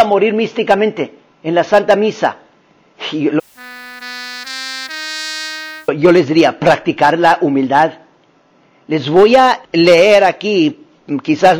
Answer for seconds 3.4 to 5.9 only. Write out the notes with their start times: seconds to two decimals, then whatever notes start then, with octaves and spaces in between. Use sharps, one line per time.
3.57 B3
4.01 B3
4.45 C4
4.89 D#4